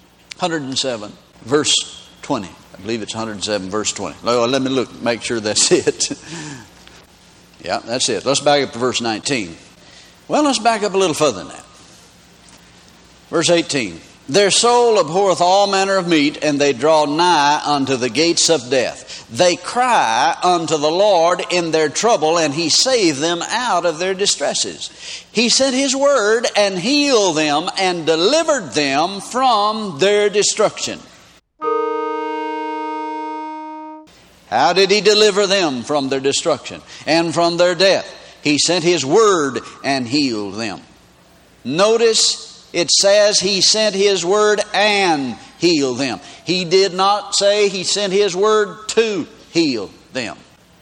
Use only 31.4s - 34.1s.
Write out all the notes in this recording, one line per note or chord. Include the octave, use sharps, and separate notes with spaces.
D#4 A4 A#4 D#6